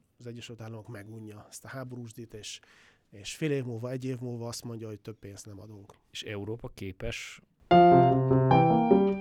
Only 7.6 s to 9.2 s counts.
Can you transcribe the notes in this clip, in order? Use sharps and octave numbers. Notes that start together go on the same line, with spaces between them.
F3 F5
C3
C3
C3
E3 G5
A#3
G3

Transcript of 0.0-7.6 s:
az Egyesült Államok megunja ezt a háborúsdit, és, és fél év múlva, egy év múlva azt mondja, hogy több pénzt nem adunk. És Európa képes